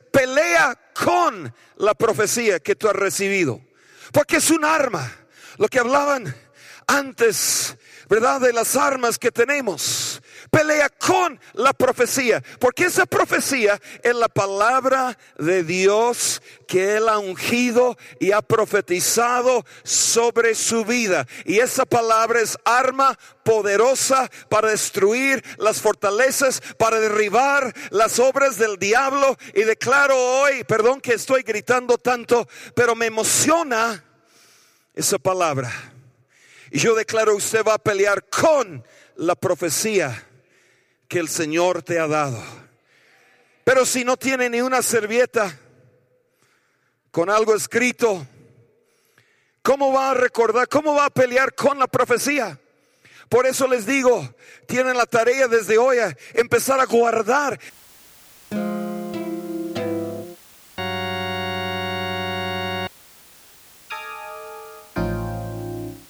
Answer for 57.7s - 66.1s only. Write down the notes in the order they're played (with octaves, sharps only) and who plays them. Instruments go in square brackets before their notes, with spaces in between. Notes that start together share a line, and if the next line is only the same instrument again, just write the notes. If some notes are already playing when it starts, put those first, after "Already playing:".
[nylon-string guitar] F3 G#3
[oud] E4
G#2 B3 E4
[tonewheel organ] G2 F#3 F#4 C#5 F5 A#5
[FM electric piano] A4 D#5 G#5 D6 D#6 F6
A1 F3 C#4 D#4 F4 G5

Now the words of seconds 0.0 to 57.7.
pelea con la profecía que tú has recibido. Porque es un arma. Lo que hablaban antes, ¿verdad? De las armas que tenemos pelea con la profecía, porque esa profecía es la palabra de Dios que Él ha ungido y ha profetizado sobre su vida. Y esa palabra es arma poderosa para destruir las fortalezas, para derribar las obras del diablo. Y declaro hoy, perdón que estoy gritando tanto, pero me emociona esa palabra. Y yo declaro, usted va a pelear con la profecía que el Señor te ha dado. Pero si no tiene ni una servieta con algo escrito, ¿cómo va a recordar? ¿Cómo va a pelear con la profecía? Por eso les digo, tienen la tarea desde hoy a empezar a guardar.